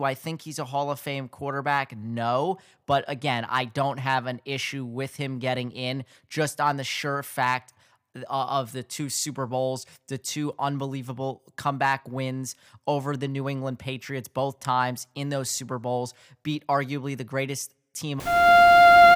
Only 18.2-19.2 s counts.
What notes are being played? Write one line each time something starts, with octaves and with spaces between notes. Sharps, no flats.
F5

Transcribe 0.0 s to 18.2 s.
I think he's a Hall of Fame quarterback? No, but again, I don't have an issue with him getting in just on the sure fact uh, of the two Super Bowls, the two unbelievable comeback wins over the New England Patriots both times in those Super Bowls, beat arguably the greatest team